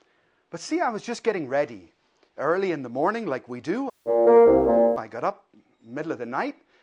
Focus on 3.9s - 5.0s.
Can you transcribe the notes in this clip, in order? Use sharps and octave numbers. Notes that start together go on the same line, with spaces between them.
A#2
A#3
C2
A#2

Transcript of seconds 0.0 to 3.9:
But see, I was just getting ready early in the morning, like we do.